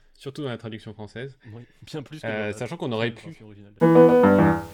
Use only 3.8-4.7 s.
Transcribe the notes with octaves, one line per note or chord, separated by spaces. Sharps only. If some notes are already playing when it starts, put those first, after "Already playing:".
E3
B3
B3
G2
E2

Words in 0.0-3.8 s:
Surtout dans la traduction française. Oui, bien plus que Euh, sachant qu'on aurait pu- originale.